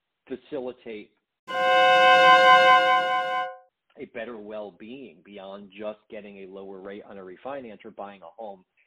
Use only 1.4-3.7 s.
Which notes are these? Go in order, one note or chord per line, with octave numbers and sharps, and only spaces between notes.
C5 F#5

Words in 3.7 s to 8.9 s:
a better well-being beyond just getting a lower rate on a refinance or buying a home